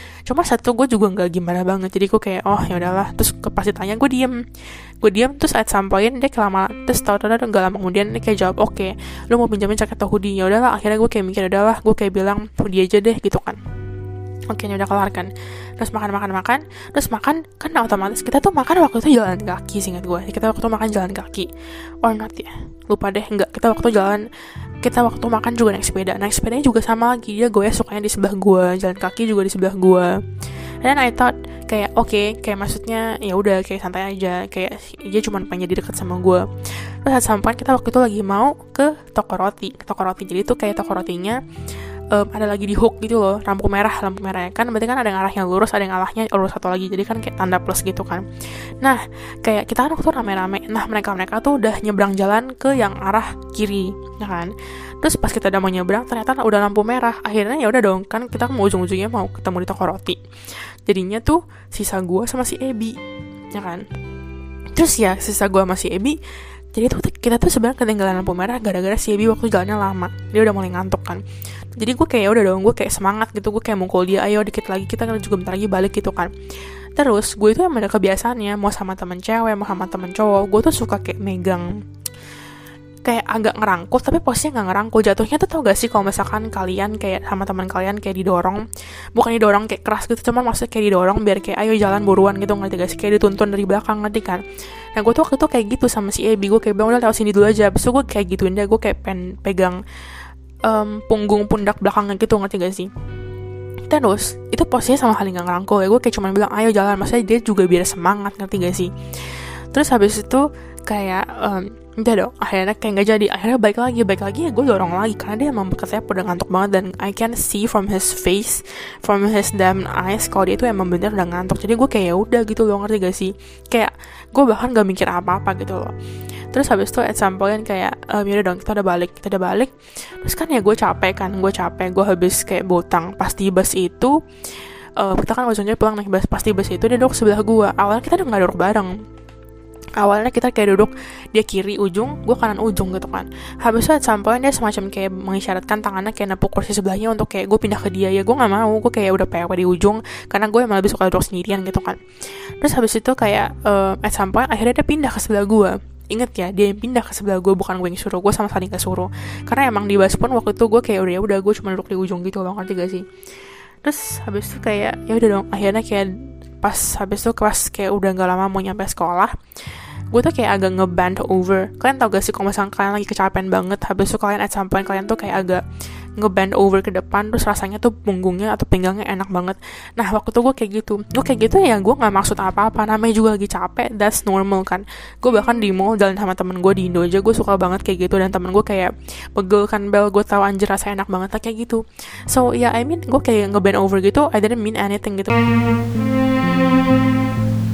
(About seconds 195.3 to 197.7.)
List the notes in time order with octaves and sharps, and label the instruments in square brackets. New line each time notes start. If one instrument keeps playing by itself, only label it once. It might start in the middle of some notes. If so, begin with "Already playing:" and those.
Already playing: [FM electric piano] A2 [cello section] A#3
[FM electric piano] A2
[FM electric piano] A3 [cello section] C4
[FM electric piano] F3
A2
A2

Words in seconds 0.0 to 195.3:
Cuma satu gue juga nggak gimana banget. Jadi gue kayak oh ya udahlah. Terus pasti tanya gue diem. Gue diem terus saat sampein dia kelama terus tau tau nggak lama kemudian dia kayak jawab oke okay, lu mau pinjamin jaket atau hoodie ya udahlah akhirnya gue kayak mikir udahlah gue kayak bilang hoodie aja deh gitu kan ini udah kelar kan terus makan makan makan. Terus makan kan otomatis kita tuh makan waktu itu jalan kaki singkat gue kita waktu itu makan jalan kaki. Or not ya. Lupa deh enggak. Kita waktu jalan kita waktu makan juga naik sepeda. Naik sepedanya juga sama lagi. Dia gue sukanya di sebelah gue jalan kaki juga di sebelah gue dan I thought kayak oke okay, kayak maksudnya ya udah kayak santai aja. Kayak dia cuma pengen jadi dekat sama gue terus saat sampai kita waktu itu lagi mau ke toko roti. Ke toko roti. Jadi tuh kayak toko rotinya um, ada lagi di hook gitu loh lampu merah lampu merah. Kan berarti kan ada yang arahnya lurus ada yang arahnya lurus satu lagi. Jadi kan kayak tanda plus gitu kan. Nah kayak kita kan waktu rame-rame. Nah mereka mereka tuh udah nyebrang jalan ke yang arah kiri ya kan? Terus pas kita udah mau nyebrang ternyata udah lampu merah. Akhirnya ya udah dong kan kita mau ujung-ujungnya mau ketemu di toko roti. Jadinya tuh sisa gua sama si Ebi ya kan? Terus ya sisa gua sama si Ebi jadi tuh kita tuh sebenarnya ketinggalan lampu merah gara-gara si Ebi waktu jalannya lama. Dia udah mulai ngantuk kan jadi gue kayak udah dong gue kayak semangat gitu gue kayak mukul dia ayo dikit lagi kita kan juga bentar lagi balik gitu kan. Terus gue itu emang ada kebiasaannya mau sama temen cewek mau sama temen cowok gue tuh suka kayak megang kayak agak ngerangkul tapi posnya nggak ngerangkul. Jatuhnya tuh tau gak sih kalau misalkan kalian kayak sama teman kalian kayak didorong bukan didorong kayak keras gitu cuma maksudnya kayak didorong biar kayak ayo jalan buruan gitu ngerti gak sih? Kayak dituntun dari belakang ngerti kan? Nah gue tuh waktu itu kayak gitu sama si Ebi gue kayak bilang udah lewat sini dulu aja. Itu gue kayak gituin dia gue kayak pen pegang um, punggung pundak belakangnya gitu ngerti gak sih? Terus itu posnya sama kali nggak ngerangkul. Ya gue kayak cuma bilang ayo jalan. Maksudnya dia juga biar semangat ngerti gak sih? Terus habis itu kayak um, udah dong akhirnya kayak nggak jadi. Akhirnya baik lagi baik lagi ya gue dorong lagi. Karena dia emang saya udah ngantuk banget dan I can see from his face from his damn eyes kalau dia itu emang bener udah ngantuk. Jadi gue kayak ya udah gitu loh ngerti gak sih? Kayak gue bahkan gak mikir apa-apa gitu loh terus habis itu at some point kayak um, yaudah dong kita udah balik kita udah balik. Terus kan ya gue capek kan gue capek gue habis kayak botang pasti bus itu uh, kita kan ujungnya pulang naik bus pasti bus itu dia duduk sebelah gue. Awalnya kita udah nggak duduk bareng. Awalnya kita kayak duduk dia kiri ujung gue kanan ujung gitu kan. Habis itu sampai dia semacam kayak mengisyaratkan tangannya kayak nepuk kursi sebelahnya untuk kayak gue pindah ke dia. Ya gue nggak mau gue kayak udah PW di ujung karena gue emang lebih suka duduk sendirian gitu kan. Terus habis itu kayak uh, at some point akhirnya dia pindah ke sebelah gue Ingat ya, dia yang pindah ke sebelah gue bukan gue yang suruh, gue sama sekali gak suruh. Karena emang di bus pun waktu itu gue kayak udah ya udah gue cuma duduk di ujung gitu loh, ngerti gak sih? Terus habis itu kayak ya udah dong, akhirnya kayak pas habis itu kelas kayak udah gak lama mau nyampe sekolah gue tuh kayak agak ngeband over kalian tau gak sih kalau misalnya kalian lagi kecapean banget habis itu kalian at some point kalian tuh kayak agak ngeband over ke depan terus rasanya tuh punggungnya atau pinggangnya enak banget. Nah waktu itu gue kayak gitu. Gue kayak gitu ya gue nggak maksud apa-apa. Namanya juga lagi capek that's normal kan. Gue bahkan di mall jalan sama temen gue di Indo aja gue suka banget kayak gitu. Dan temen gue kayak pegel kan bel. Gue tahu anjir rasa enak banget kayak gitu. So ya yeah, I mean gue kayak ngeband over gitu I didn't mean anything gitu